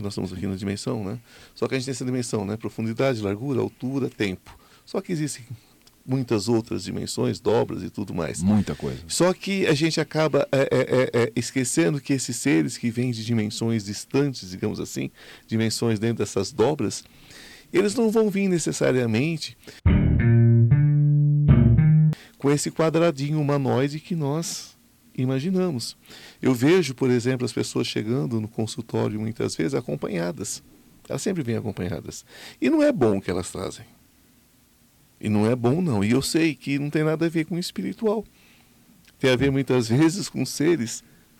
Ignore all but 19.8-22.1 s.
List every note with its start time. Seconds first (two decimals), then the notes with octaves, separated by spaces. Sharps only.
19.85 D#1 D2 F#3 G3
20.19 A#2
20.71 D3
21.48 C#2 A#2 A3
21.78 D#3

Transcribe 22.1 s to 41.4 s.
com esse quadradinho humanoide que nós imaginamos. Eu vejo, por exemplo, as pessoas chegando no consultório muitas vezes acompanhadas. Elas sempre vêm acompanhadas. E não é bom o que elas trazem. E não é bom, não. E eu sei que não tem nada a ver com o espiritual. Tem a ver muitas vezes com seres